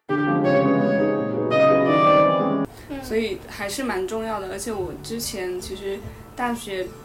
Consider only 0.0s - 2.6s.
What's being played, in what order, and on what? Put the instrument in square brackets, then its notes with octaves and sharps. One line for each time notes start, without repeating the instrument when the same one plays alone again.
[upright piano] D3 [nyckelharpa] G4
[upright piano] F3 G#3 C4
[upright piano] C#3 [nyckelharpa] C#5
[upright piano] E3 G#3 B3
[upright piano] G#3 [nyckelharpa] C#5
[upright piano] C4 D#4 G#4
A#2
F#3 B3 D#4 G#4
[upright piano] C#3 [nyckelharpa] D#5
[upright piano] F#3 B3 E4 G#4
[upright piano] D#3 [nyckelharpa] D5
[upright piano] G3 C4
E3
G#3 C#4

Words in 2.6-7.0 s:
嗯。所以还是蛮重要的。而且我之前其实大学